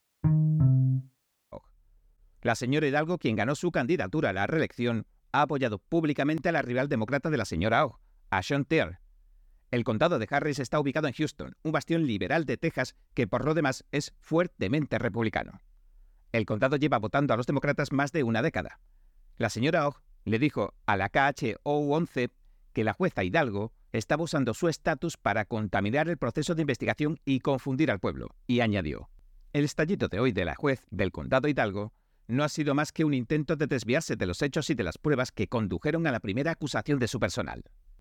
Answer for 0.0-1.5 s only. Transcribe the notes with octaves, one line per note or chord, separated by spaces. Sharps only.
D#3
C3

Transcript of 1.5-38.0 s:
Ogg. La señora Hidalgo, quien ganó su candidatura a la reelección, ha apoyado públicamente a la rival demócrata de la señora O, a Sean Tear. El condado de Harris está ubicado en Houston, un bastión liberal de Texas que por lo demás es fuertemente republicano. El condado lleva votando a los demócratas más de una década. La señora Og le dijo a la KHOU 11 que la jueza Hidalgo estaba usando su estatus para contaminar el proceso de investigación y confundir al pueblo, y añadió, el estallido de hoy de la juez del condado Hidalgo no ha sido más que un intento de desviarse de los hechos y de las pruebas que condujeron a la primera acusación de su personal.